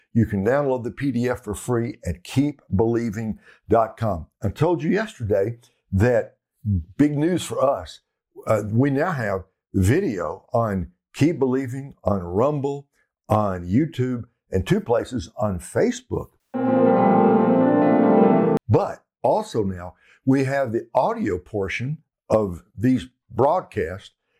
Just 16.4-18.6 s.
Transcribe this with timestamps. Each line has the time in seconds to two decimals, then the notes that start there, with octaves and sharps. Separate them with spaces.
16.54 A#2 C4
16.65 C4
16.68 F3
16.76 A#3
16.83 A#2 G3
16.96 A#2 A3
17.10 F3
17.18 A#3
17.25 A#2
17.38 F3 C4
17.49 C4
17.53 F3
17.60 D4
17.67 C3 A#3
17.82 F3 A3
17.96 C3
18.02 G3
18.09 F3
18.16 A#3
18.23 E3 A3
18.37 C3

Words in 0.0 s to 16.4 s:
You can download the PDF for free at keepbelieving.com. I told you yesterday that big news for us. Uh, we now have video on Keep Believing on Rumble, on YouTube, and two places on Facebook.